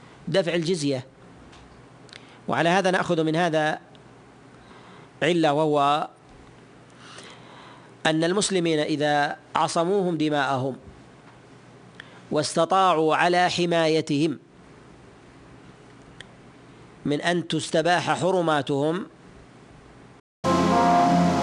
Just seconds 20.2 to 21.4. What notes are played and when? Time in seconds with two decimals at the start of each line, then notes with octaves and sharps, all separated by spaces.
20.44 F2 C#3 F3 G#3 C4 E4
20.71 A#3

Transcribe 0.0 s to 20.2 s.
دفع الجزية. وعلى هذا نأخذ من هذا علة وهو أن المسلمين إذا عصموهم دماءهم واستطاعوا على حمايتهم من أن تستباح حرماتهم